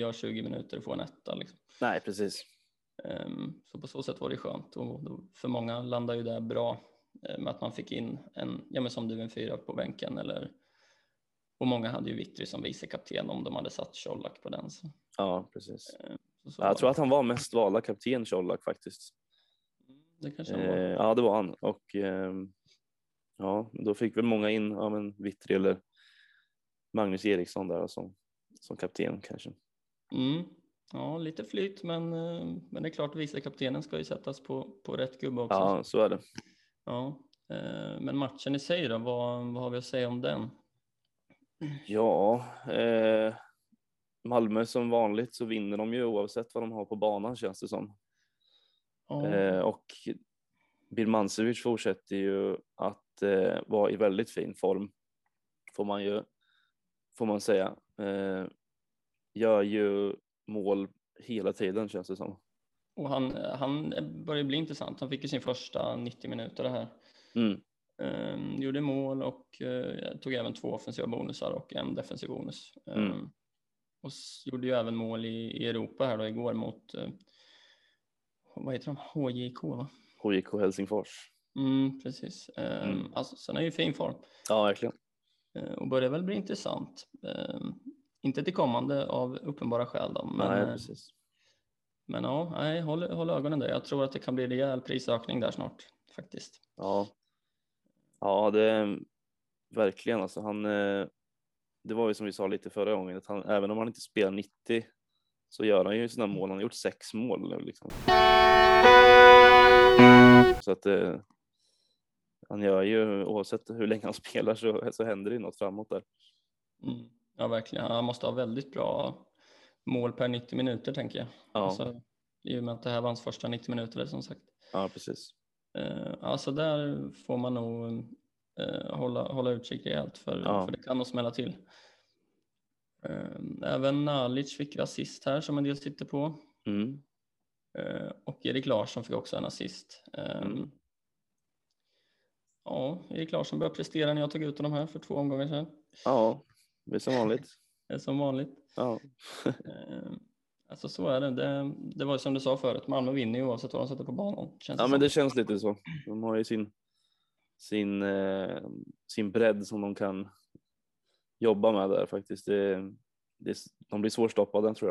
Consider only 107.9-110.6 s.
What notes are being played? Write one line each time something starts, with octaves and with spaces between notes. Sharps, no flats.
A3 F#4
B3 B4
B2 F#5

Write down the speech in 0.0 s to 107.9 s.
gör 20 minuter och får en etta. Liksom. Nej, precis. Ehm, Så på så sätt var det skönt och för många landar ju det bra eh, med att man fick in en, ja men som du, en fyra på bänken eller och många hade ju Vittry som vicekapten om de hade satt Colak på den. Så, Ja, precis. så, så Jag tror att han var mest valda kapten, Colak faktiskt. Mm, det kanske han var. Eh, ja, det var han. Och eh, ja, då fick väl många in ja, men Vittry eller Magnus Eriksson där som, som kapten kanske. Mm. Ja, lite flyt men, eh, men det är klart vicekaptenen ska ju sättas på, på rätt gubbe också. Ja, så är det. Ja, eh, men matchen i sig då, vad, vad har vi att säga om den? Ja, eh, Malmö som vanligt så vinner de ju oavsett vad de har på banan känns det som. Ja, Eh, och Birmancevic fortsätter ju att eh, vara i väldigt fin form. Får man ju, får man säga. Eh, gör ju mål hela tiden känns det som. Och han, han börjar bli intressant. Han fick ju sin första 90 minuter här. Mm. Um, gjorde mål och uh, tog även två offensiva bonusar och en defensiv bonus. Um, Mm. Och s- gjorde ju även mål i, i Europa här då igår mot, uh, vad heter de, HJK va? HJK Helsingfors. Mm, precis. Um, Mm. Alltså, sen är ju fin form Ja, verkligen. uh, och börjar väl bli intressant. Um, inte till kommande av uppenbara skäl då, men, Nej, eh, precis. men ja, nej, håll, håll ögonen där. Jag tror att det kan bli rejäl prisökning där snart faktiskt. Ja, ja det verkligen alltså. Han, eh, det var ju som vi sa lite förra gången, att han, även om han inte spelar 90 så gör han ju sina mål. Han har gjort sex mål nu liksom,